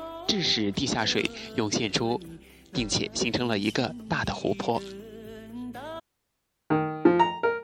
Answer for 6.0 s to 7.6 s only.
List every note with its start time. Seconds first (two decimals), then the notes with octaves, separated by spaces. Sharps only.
6.70 D#3
7.05 F3
7.19 A#5
7.43 A#4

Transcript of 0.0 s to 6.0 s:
致使地下水涌现出。并且形成了一个大的湖泊，